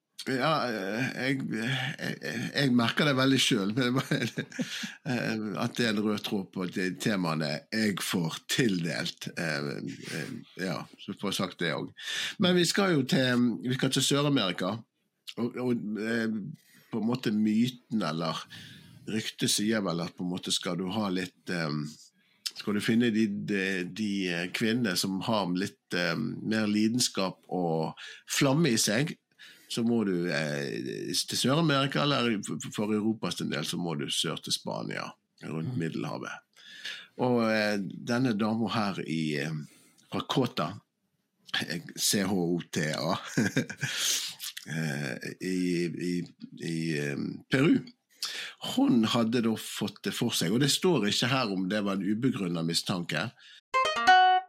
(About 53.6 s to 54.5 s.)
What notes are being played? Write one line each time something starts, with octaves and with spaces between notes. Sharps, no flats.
C5
D#5
A#3
F#4